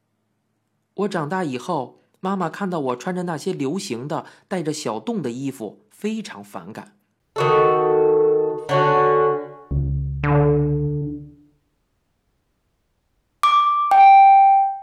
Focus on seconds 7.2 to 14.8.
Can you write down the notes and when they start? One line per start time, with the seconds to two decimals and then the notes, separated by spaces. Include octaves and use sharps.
7.36 D#3 F#4 A4
8.69 D3 C#4 F#4
9.71 C#2
10.23 D3
13.43 D6
13.91 G5